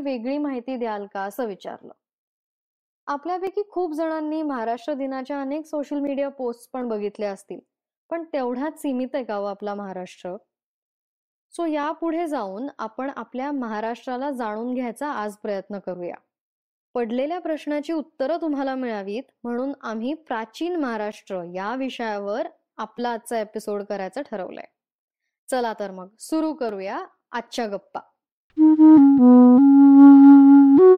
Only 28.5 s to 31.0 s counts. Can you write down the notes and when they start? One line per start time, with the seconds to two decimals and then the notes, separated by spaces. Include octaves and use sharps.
28.58 D#4
28.77 D#4
28.98 C#4
29.19 B3
29.58 C#4
30.78 F#4